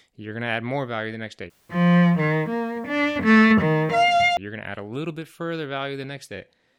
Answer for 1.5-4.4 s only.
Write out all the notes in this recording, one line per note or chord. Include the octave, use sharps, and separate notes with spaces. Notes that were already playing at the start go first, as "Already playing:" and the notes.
F3
D#3
A#3
D4
A3
D#3
F5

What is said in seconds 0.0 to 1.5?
You're going to add more value the next day.